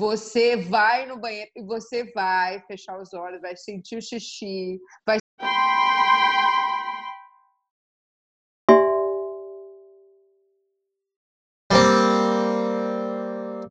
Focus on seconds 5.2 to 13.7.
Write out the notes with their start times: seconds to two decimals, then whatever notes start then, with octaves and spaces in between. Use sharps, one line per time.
5.41 G5 B5 C6
8.69 G4 D5 E5 G#5 C6
11.71 G3 A#3 C4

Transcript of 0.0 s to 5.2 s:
você vai no banheiro e você vai fechar os olhos, vai sentir o xixi, vai